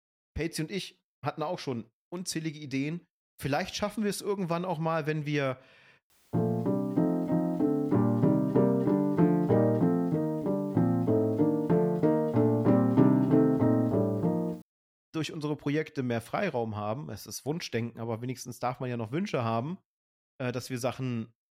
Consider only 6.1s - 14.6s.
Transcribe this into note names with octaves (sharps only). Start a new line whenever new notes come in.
A#2 F3 A3
C3 G3 D4
F3 A3 C4 D#4
F3 C4 D#4
D3 A3 C4
A#2 G3 D4
C3 D#3 G3
C3 G3 A#3
D3 G3 D4
D3 F3 A3
A#2 G3 A#3 D#4
F3 A3 C4
D#3 A#3 D#4
D3 G3 D4
A#2 F3 C4
A2 A3 C4 D#4
D#3 A#3 D4
D3 F3 A3 D4
D#3 A#3 D#4
A#2 A3 D4
A#2 G3 C4
C3 D#3 G3 D4
C3 D#3 A3 C4
A#2 A3 C4 D#4
A2 G3 D4
F3 A#3 D#4